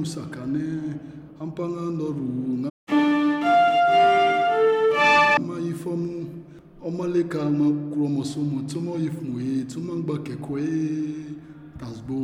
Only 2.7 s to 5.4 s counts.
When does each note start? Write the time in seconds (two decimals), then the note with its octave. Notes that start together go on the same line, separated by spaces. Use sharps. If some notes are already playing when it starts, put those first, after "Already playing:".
2.89 D4
3.43 F5
3.88 G4 F5
4.47 A4
4.95 D5 A5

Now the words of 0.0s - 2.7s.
sakane. Ampagnanao rogna